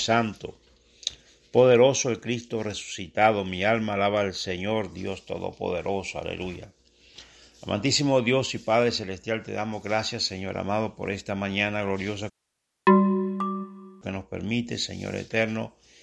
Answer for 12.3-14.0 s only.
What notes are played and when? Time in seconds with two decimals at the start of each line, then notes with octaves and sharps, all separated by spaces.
12.87 G3 F#4
13.40 D6